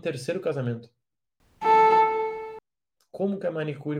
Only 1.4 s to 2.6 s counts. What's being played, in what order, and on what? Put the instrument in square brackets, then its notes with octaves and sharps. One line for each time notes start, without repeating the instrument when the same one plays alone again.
[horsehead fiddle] A4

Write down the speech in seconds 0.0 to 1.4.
terceiro casamento.